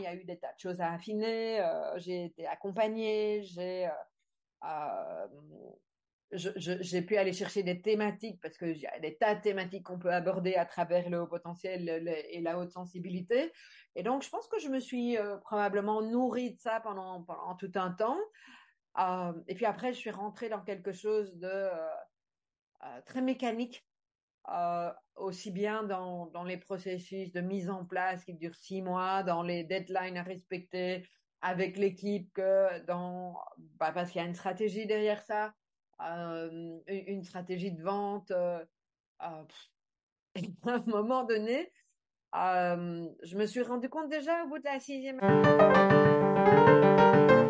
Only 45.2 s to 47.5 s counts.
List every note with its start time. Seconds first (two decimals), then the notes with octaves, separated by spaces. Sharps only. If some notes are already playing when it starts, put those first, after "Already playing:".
Already playing: G3
45.28 D3
45.44 D3 D5
45.59 G3 D#5
45.70 C5
45.74 G3 D5
45.90 D3 D5
46.05 D3
46.21 G3
46.36 G3
46.46 G#4
46.52 D3
46.57 A#4
46.67 D3 C5
46.82 G3
46.98 G3 A#4
47.13 D3
47.28 A#2 C5